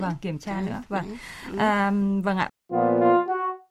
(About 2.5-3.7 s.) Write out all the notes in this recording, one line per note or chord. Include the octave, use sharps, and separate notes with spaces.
A#2 F3 B3 F4
F4
F#4